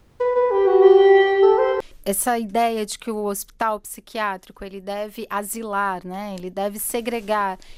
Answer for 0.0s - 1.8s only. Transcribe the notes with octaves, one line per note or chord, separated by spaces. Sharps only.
B4
B4
G4
F#4
G4
A4
C5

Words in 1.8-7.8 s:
Essa ideia de que o hospital psiquiátrico ele deve asilar, né? Ele deve segregar